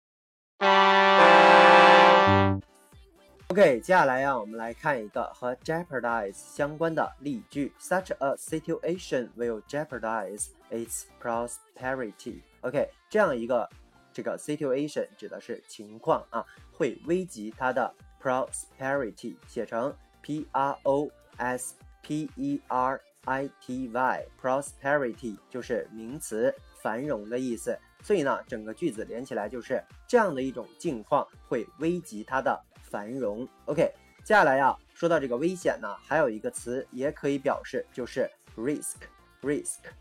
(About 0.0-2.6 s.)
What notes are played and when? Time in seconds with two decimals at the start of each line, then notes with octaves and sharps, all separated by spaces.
0.62 G3 F#4 D5 A5 B5
1.17 E3 F3 C5
2.27 G2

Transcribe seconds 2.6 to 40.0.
OK，接下来呀，我们来看一个和 jeopardize 相关的例句：Such a situation will jeopardize its prosperity。OK，这样一个。这个 situation 指的是情况啊，会危及它的 prosperity，写成 p r o s p e r i t y，prosperity 就是名词繁荣的意思。所以呢，整个句子连起来就是这样的一种境况会危及它的繁荣。OK，接下来呀，说到这个危险呢，还有一个词也可以表示，就是 risk，risk